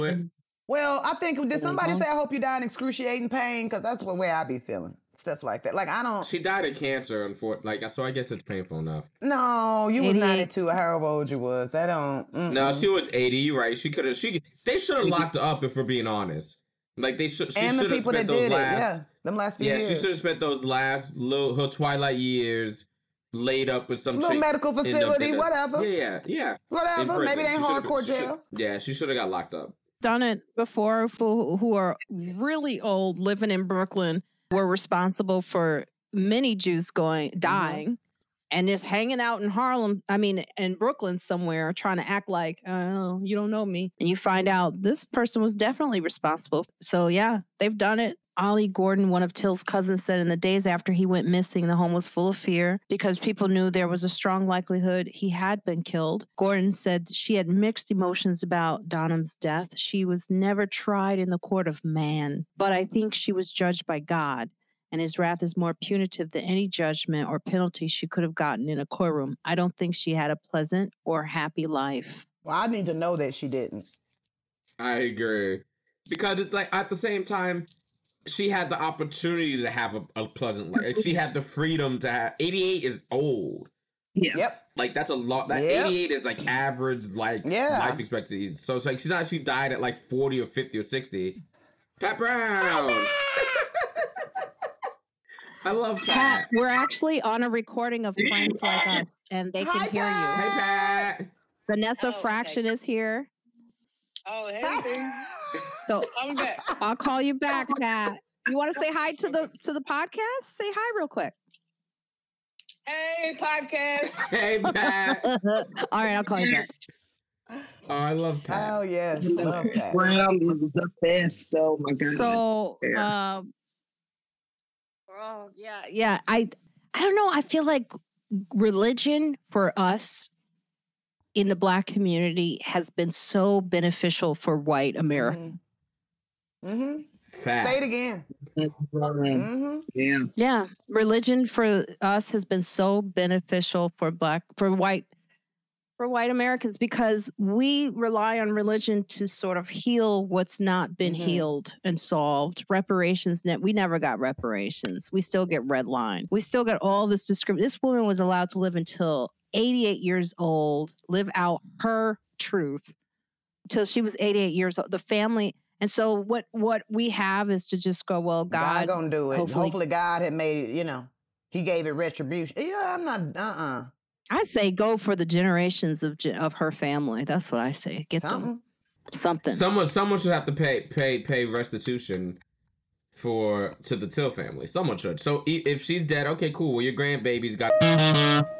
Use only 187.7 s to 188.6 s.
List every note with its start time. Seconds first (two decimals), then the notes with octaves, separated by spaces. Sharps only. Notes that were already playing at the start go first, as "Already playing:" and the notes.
Already playing: D#5
187.82 E3
187.98 D#3
188.14 D3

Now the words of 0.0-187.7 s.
it? Well, I think did somebody Mhm. say I hope you die in excruciating pain? Because that's the way I'd be feeling. Stuff like that. Like I don't. She died of cancer, unfortunately. Like, so I guess it's painful enough. No, you were 88. 92. However old you was. That don't. mm-mm. No, she was 80, right? She could have, she, they should have mm-hmm. locked her up if we're being honest. Like, they should, she and the people that spent those did last, it. Yeah, them last few yeah, years. she should have spent those last little, her twilight years laid up with some Little chick medical in the- facility, in the- wardver. Yeah, yeah, yeah. Whatever. Maybe they ain't She should've hardcore she should- jail. Yeah, she should have got locked up. done it before who, who are really old living in Brooklyn were responsible for many Jews going mm-hmm. dying and just hanging out in Harlem, I mean in Brooklyn somewhere trying to act like, "Oh, you don't know me." And you find out this person was definitely responsible. So yeah, they've done it. Ollie Gordon, one of Till's cousins, said in the days after he went missing, the home was full of fear because people knew there was a strong likelihood he had been killed. Gordon said she had mixed emotions about Donham's death. She was never tried in the court of man, but I think she was judged by God, and his wrath is more punitive than any judgment or penalty she could have gotten in a courtroom. I don't think she had a pleasant or happy life. Well, I need to know that she didn't. I agree. Because it's like, at the same time, she had the opportunity to have a, a pleasant life. She had the freedom to have, 88 is old. Yeah. Yep. Like that's a lot. That Yep. 88 is like average like Yeah. life expectancy. So it's like she's not she died at like 40 or 50 or 60. Pat Brown. I love Pat, Pat. we're actually on a recording of Friends Like Us, and they can Hi, hear Pat. Hey. Pat. Vanessa Oh, okay. Fraction is here. Oh, hey, So I'm back. I'll call you back, Pat. You want to say hi to the to the podcast? Say hi real quick. Hey, podcast. Hey Pat. All right, I'll call you back. Oh, I love Pat. Oh yes, love that. Brown is the best. Oh my god. So, Yeah. um, oh yeah, yeah. I I don't know. I feel like religion for us in the Black community has been so beneficial for white America. Mm-hmm. Facts. Say it again. Mhm. Mm-hmm. Yeah. Yeah, religion for us has been so beneficial for black for white for white Americans because we rely on religion to sort of heal what's not been Mhm. healed and solved. Reparations net we never got reparations. We still get red line. We still get all this discrimination. This woman was allowed to live until 88 years old, live out her truth till she was 88 years old. The family and so what what we have is to just go, well, God, God, gonna do it. hopefully- Hopefully, God had made it. You know, He gave it retribution. Yeah, I'm not. Uh. uh I say go for the generations of of her family. That's what I say. Get them Something. something. Someone someone should have to pay pay pay restitution for to the Till family. Someone should. So if she's dead, okay, cool. Well, your grandbaby's got